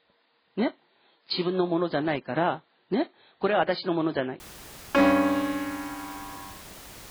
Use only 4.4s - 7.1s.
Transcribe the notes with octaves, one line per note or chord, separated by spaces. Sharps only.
G2 C#4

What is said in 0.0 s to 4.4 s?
ね？自分のものじゃないから、ね？これは私のものじゃない。